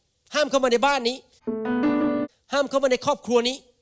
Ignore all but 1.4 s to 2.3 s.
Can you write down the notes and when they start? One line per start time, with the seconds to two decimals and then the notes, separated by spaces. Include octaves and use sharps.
1.47 A3
1.65 B3
1.83 D4
2.01 D4